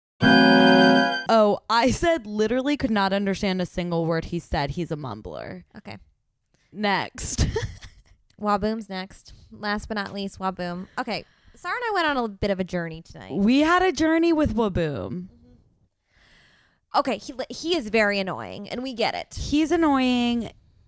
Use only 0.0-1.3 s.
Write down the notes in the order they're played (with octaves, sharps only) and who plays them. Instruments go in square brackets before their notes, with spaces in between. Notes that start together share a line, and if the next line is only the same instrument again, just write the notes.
[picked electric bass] E3 A3 C4 [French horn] F#3 [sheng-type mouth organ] B4 F5 G#5 [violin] G6